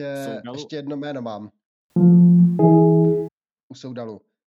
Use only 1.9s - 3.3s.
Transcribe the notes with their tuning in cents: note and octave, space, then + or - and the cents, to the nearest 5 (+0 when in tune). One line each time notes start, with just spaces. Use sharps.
F3 +0 A3 +0
E3 -15 E4 -30 G#4 +0